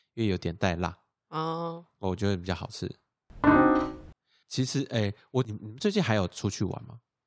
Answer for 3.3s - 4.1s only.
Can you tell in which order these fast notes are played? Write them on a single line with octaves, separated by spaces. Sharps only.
D4 D#4 F#4 C4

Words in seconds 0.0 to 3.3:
因为有点带辣哦，我觉得比较好吃。